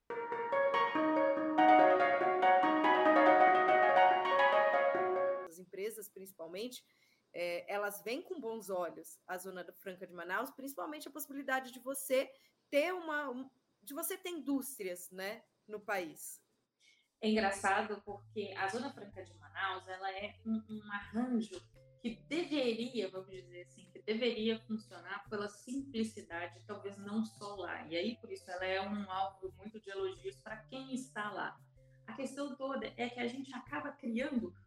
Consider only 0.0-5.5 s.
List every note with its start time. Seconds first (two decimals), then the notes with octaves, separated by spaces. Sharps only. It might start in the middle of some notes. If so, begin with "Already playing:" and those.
0.10 A#4
0.32 A#4
0.52 C#5
0.74 A#4 A#5 C#6
0.95 D#4
1.16 C#5
1.37 D#4
1.58 D#4 F#5 A#5
1.69 D#5 F#5
1.79 F#4 C#5 F5
1.90 D#5
2.00 C#5 F5
2.21 F#4
2.42 C#5 F#5 A#5
2.63 D#4 A#5 C#6
2.84 F#4 G#5 B5
2.95 D#5
3.05 D#4 D#5
3.16 C#5 F5
3.26 F#4 D#5 F#5
3.40 D#5 F#5
3.47 F#4
3.55 D#5
3.68 F#4 D#5 F#5
3.83 F5 G#5
3.89 C#5
3.96 F#5 A#5
4.11 F#4
4.25 A#5 C#6
4.31 C#5
4.39 G#5 B5
4.53 C#5 D#5
4.73 C#5 F5
4.95 F#4
5.16 C#5